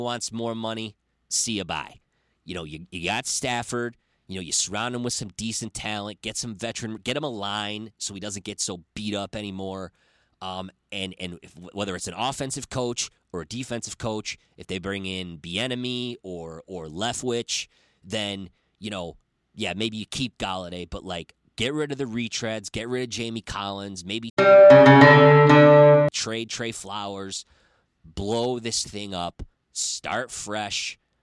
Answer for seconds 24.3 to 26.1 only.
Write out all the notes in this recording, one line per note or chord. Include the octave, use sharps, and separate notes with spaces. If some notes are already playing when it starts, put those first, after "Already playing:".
G3
C#3
C#3
D3
D3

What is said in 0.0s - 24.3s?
wants more money, see you bye. You know, you, you got Stafford. You know, you surround him with some decent talent, get some veteran, get him a line so he doesn't get so beat up anymore. Um, and and if, whether it's an offensive coach or a defensive coach, if they bring in Bieniemy or or Leftwich, then you know, yeah, maybe you keep Golladay, but like get rid of the retreads, get rid of Jamie Collins, maybe